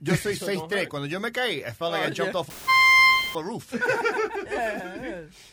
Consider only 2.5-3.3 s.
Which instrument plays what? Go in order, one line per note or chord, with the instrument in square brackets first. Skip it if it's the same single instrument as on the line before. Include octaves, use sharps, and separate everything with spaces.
[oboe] C6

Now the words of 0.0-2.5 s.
Yo soy So 6'3", cuando yo me caí, I felt like I Oh, jumped off